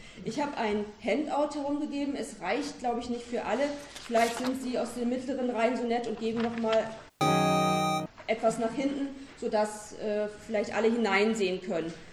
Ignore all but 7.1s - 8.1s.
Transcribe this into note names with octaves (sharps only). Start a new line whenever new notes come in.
F#2 D#3 C#4 G#4 D#5 G5 D#6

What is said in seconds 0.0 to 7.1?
Ich habe ein Handout herumgegeben. Es reicht, glaube ich, nicht für alle. Vielleicht sind Sie aus den mittleren Reihen so nett und geben noch mal